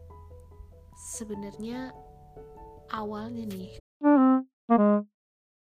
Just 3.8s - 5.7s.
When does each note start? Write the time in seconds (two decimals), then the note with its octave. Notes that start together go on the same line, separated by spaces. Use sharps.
4.04 D4
4.17 C4
4.70 A#3
4.78 G#3